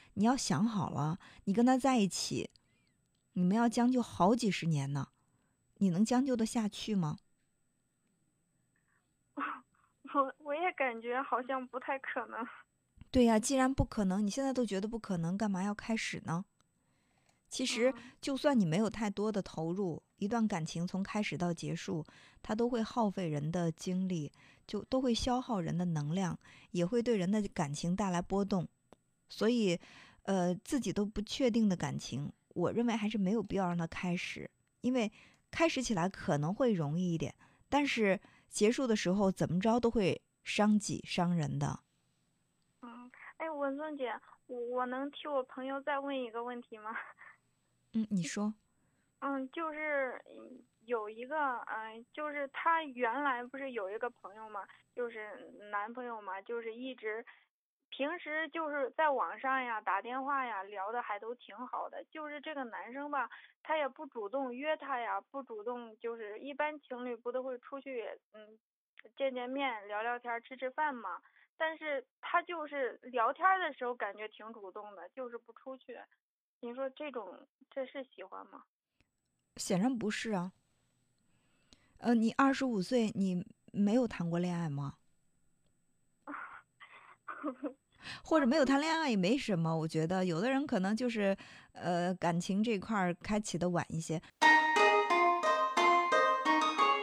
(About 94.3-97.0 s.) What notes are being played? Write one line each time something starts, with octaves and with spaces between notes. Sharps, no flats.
D#4 A#5
G#4 D#5
F4
C5 D#5
F4 C6
C5 D#5
D#4 C#6
D#6
G#4 C#5 C#6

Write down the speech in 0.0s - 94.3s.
你要想好了，你跟他在一起，你们要将就好几十年呢，你能将就的下去吗？我我也感觉好像不太可能。对呀，既然不可能，你现在都觉得不可能，干嘛要开始呢？其实，就算你没有太多的投入，一段感情从开始到结束，它都会耗费人的精力，就都会消耗人的能量，也会对人的感情带来波动。所以，呃，自己都不确定的感情，我认为还是没有必要让它开始，因为开始起来可能会容易一点，但是结束的时候怎么着都会伤己伤人的。嗯，哎，文松姐，我我能替我朋友再问一个问题吗？嗯，你说。嗯，就是有一个，嗯，就是她原来不是有一个朋友嘛，就是男朋友嘛，就是一直。平时就是在网上呀，打电话呀，聊的还都挺好的。就是这个男生吧，他也不主动约她呀，不主动，就是一般情侣不都会出去，嗯，见见面，聊聊天，吃吃饭嘛。但是他就是聊天的时候感觉挺主动的，就是不出去。你说这种这是喜欢吗？显然不是啊。呃，你二十五岁，你没有谈过恋爱吗？或者没有谈恋爱也没什么，我觉得有的人可能就是，呃，感情这块儿开启的晚一些。